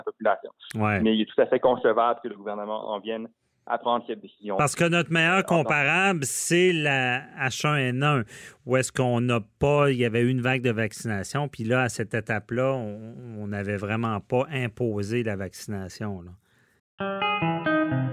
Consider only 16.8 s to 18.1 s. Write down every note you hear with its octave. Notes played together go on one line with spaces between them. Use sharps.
G3
G#4
E3
D#4
C3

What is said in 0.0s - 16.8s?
la population. Mais il est tout à fait concevable que le gouvernement en vienne à prendre cette décision. Parce que notre meilleur comparable, c'est la H1N1, où est-ce qu'on n'a pas, il y avait eu une vague de vaccination, puis là, à cette étape-là, on n'avait vraiment pas imposé la vaccination.